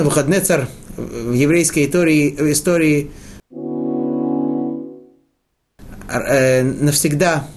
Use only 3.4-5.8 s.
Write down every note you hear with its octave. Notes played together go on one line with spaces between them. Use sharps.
D3 B3 C#4 E4 F#4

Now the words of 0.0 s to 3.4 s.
на выходные царь в еврейской истории, истории